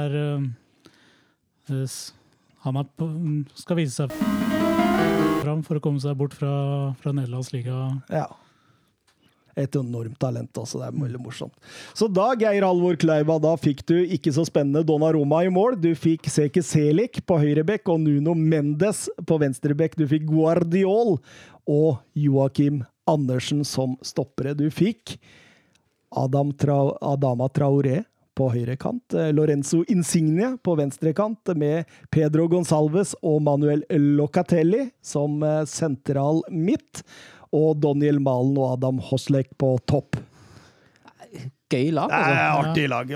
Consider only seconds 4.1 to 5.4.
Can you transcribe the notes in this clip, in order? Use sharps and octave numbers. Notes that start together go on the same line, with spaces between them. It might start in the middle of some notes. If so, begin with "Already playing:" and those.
Already playing: D#4
G#2
G#2
D#4
G#2 E4
E4
G#2 F4
F#4
E3 G4
D#3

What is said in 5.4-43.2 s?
fram for å komme seg bort fra, fra Nederlands. Ja. Et enormt talent også, det er veldig morsomt. Så da, Geir Halvor Kleiva, da fikk du ikke så spennende Donna Roma i mål. Du fikk Seke Selik på høyrebekk og Nuno Mendes på venstrebekk. Du fikk Guardiol og Joakim Andersen som stoppere. Du fikk Adam Tra Adama Traoré på høyre kant, eh, Lorenzo Insigne på venstre kant, med Pedro Gonsalves og Manuel Locatelli som eh, sentral midt, og Daniel Malen og Adam Hoslek på topp. Gøy lag, Det er altså. artig lag.